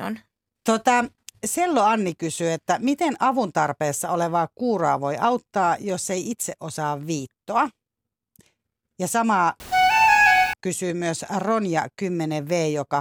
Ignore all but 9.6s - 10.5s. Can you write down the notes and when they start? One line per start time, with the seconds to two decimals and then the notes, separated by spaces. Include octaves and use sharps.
9.72 F#5
9.90 A5
10.08 G#5
10.27 F#5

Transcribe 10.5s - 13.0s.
kysyy myös Ronja 10V, joka